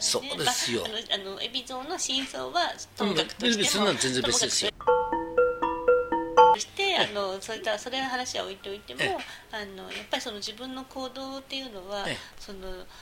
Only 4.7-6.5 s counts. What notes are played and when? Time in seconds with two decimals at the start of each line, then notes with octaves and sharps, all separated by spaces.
4.81 D6
4.87 B4 A5 C#6
5.12 E4
5.38 B4
5.62 E4 B5 D6
5.88 B4
6.12 E4
6.37 B4 A5 C#6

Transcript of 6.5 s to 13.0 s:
として、あのそういったそれの話は置いておいても、あのやっぱりその自分の行動っていうのは、その